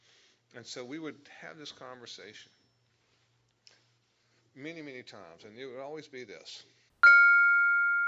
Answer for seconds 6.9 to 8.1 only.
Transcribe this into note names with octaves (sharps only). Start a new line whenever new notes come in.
F6 C#7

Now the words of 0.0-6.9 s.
And so we would have this conversation many, many times, and it would always be this